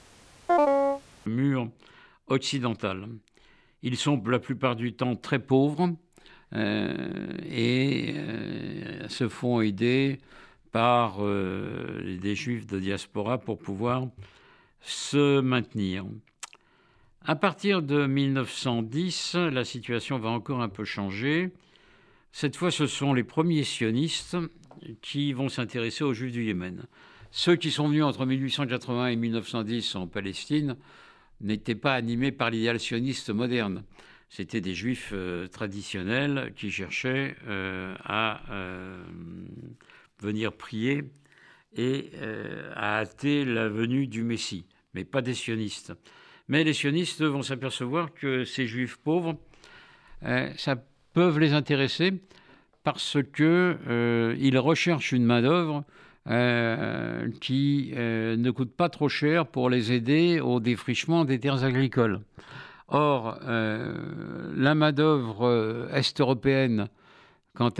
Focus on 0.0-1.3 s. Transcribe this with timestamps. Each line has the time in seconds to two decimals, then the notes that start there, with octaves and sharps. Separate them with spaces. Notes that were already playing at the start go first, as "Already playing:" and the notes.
0.49 F4
0.58 D4
0.66 C#4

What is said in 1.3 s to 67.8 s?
mur occidental. Ils sont la plupart du temps très pauvres et se font aider par euh, des juifs de diaspora pour pouvoir se maintenir. À partir de 1910, la situation va encore un peu changer. Cette fois, ce sont les premiers sionistes qui vont s'intéresser aux juifs du Yémen. Ceux qui sont venus entre 1880 et 1910 en Palestine n'étaient pas animés par l'idéal sioniste moderne. C'était des juifs euh, traditionnels qui cherchaient euh, à venir prier et euh, à hâter la venue du Messie, mais pas des sionistes. Mais les sionistes vont s'apercevoir que ces juifs pauvres, euh, ça peuvent les intéresser parce que euh, ils recherchent une main-d'œuvre qui ne coûte pas trop cher pour les aider au défrichement des terres agricoles. Or, la main-d'œuvre est-européenne quand